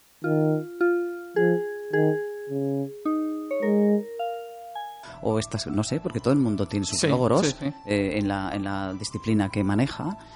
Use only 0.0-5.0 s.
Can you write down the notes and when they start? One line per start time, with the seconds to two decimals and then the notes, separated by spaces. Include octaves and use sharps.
0.24 D#3 F4
0.81 F4
1.36 F3 G#4
1.93 D#3 G#4
2.49 C#3
3.05 D#4
3.51 C#5
3.62 G#3 A#4
4.19 F5
4.75 G#5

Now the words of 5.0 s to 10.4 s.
o estas, no sé, porque todo el mundo tiene sus Sí, logros sí, sí. eh, en, la, en la disciplina que maneja